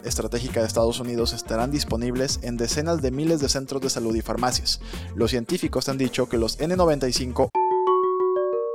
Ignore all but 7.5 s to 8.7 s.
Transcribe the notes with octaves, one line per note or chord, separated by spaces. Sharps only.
F#4 A5
F#4
F#4 C#6
F#4
F#4
D5
A#4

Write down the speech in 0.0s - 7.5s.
Estratégica de Estados Unidos estarán disponibles en decenas de miles de centros de salud y farmacias. Los científicos han dicho que los N95